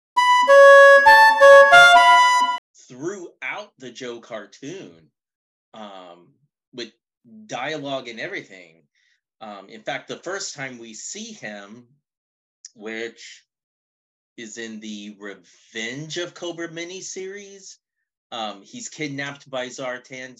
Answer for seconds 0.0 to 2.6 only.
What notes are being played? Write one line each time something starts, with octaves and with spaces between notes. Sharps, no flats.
B5
C#5
A5
C#5
F5
B5